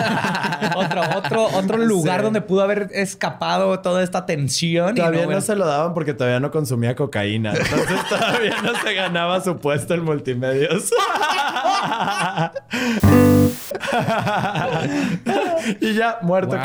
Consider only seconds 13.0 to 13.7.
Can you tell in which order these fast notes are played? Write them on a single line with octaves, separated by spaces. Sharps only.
G2 D3 B3